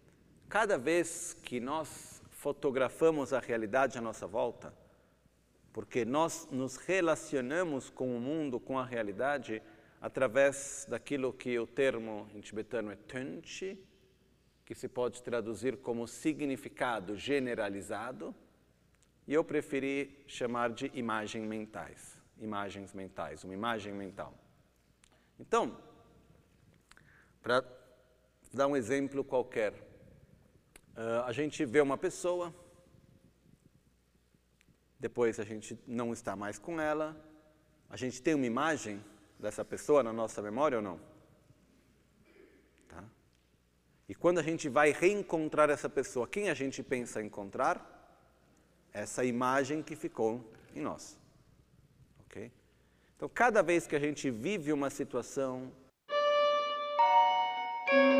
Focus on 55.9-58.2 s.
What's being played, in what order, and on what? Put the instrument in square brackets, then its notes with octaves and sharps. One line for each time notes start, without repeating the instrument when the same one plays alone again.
[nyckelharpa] D5
[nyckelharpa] F#5 [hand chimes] A#5
[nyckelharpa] C4 C#5 [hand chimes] D7